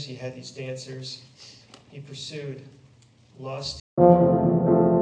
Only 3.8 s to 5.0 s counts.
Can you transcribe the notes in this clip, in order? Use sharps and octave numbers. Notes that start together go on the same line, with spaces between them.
E2 F3
C3 F3 A3 C4
E2
C3 F3 A3 C4